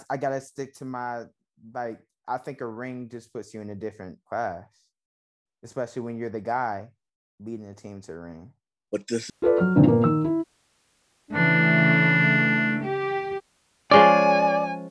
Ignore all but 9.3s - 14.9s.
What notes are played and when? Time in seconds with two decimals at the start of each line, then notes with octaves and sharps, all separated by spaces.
9.42 F4 A4 B4 D5
9.58 F#3 F6
9.75 G2 A#2 D3 D#3 C4
9.87 A#2 A#3 B3
10.04 D#3 E6
10.24 E4
11.31 C#3 E3 A3 D4
12.83 G4
13.91 F3 G#3 C#4 D5 G#5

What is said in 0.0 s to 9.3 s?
I gotta stick to my like. I think a ring just puts you in a different class, especially when you're the guy leading the team to a ring. But this